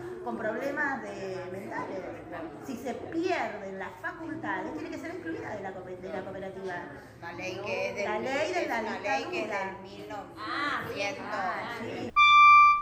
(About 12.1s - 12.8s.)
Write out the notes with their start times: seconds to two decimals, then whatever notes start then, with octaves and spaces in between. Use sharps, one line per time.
12.16 D6